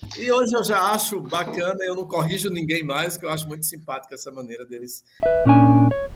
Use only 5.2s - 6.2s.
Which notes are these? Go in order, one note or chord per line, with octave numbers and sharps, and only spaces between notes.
B4 E5
A#2 C#4 D4 G#5
C#5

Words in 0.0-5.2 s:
E hoje eu já acho bacana, eu não corrijo ninguém mais, que eu acho muito simpática essa maneira deles,